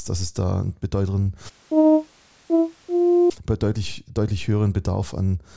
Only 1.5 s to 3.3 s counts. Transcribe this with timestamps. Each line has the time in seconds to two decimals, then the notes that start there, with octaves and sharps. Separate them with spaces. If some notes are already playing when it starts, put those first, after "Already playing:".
1.72 D#4
2.51 E4
2.89 F4